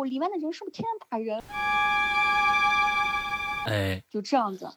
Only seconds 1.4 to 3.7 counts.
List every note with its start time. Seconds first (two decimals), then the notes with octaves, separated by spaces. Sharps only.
1.53 G#5 D6